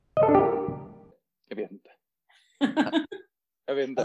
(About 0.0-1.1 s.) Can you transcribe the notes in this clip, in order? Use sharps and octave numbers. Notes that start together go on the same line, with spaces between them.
D#5
A4
D4
G4
A#4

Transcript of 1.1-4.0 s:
jag vet inte. Jag vet inte.